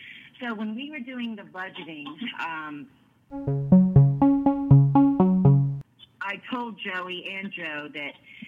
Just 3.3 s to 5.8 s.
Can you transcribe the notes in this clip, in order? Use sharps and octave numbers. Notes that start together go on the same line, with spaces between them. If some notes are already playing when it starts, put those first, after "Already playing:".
Already playing: C#4
C#3
F#3
C#3
C#4
C#4
C#3
C#4
F#3
C#3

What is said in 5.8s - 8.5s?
I told Joey and Joe that